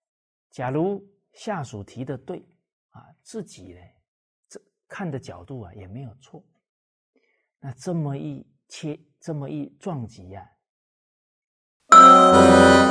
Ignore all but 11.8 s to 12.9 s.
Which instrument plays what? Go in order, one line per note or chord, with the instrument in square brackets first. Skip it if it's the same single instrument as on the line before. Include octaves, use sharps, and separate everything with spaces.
[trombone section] F#3 C4 [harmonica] D#5 [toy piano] E6
[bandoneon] F2 G3 [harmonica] B4 D#5 G5